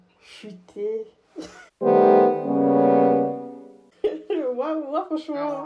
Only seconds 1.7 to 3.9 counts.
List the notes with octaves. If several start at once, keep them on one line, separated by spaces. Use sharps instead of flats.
D#3 G3 A3 B3 G4 C5
C#3 G3 A#3 B3 C#4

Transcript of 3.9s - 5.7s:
moi, moi, franchement.